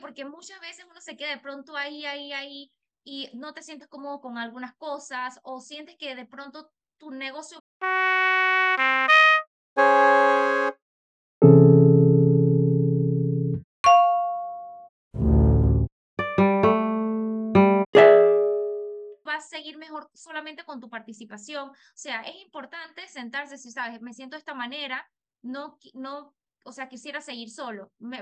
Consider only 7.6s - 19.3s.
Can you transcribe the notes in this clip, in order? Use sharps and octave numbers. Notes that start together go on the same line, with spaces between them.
F#4
C4
D#5
C#4 G#4 C5 C#5 G#5
C3 E3 C#4 G#4 A4
F5 C#6
A1 D2
D5
G3
A3
G3
G#4 D5 E5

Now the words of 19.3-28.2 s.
va a seguir mejor solamente con tu participación. O sea, es importante sentarse si sabes, me siento de esta manera, no, no o sea, quisiera seguir solo.